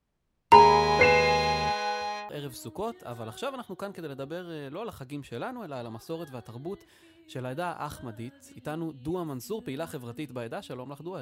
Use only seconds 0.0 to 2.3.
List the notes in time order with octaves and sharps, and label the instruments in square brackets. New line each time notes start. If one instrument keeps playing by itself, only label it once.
[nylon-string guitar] D#2 G#4 [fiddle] G#3 G#5 [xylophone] A#5 [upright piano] B5
[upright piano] B4 C7 E7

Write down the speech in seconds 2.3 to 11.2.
ערב סוכות, אבל עכשיו אנחנו כאן כדי לדבר אה, לא על החגים שלנו, אלא על המסורת והתרבות של העדה האחמדית. איתנו דואה מנסור, פעילה חברתית בעדה, שלום לך דואה,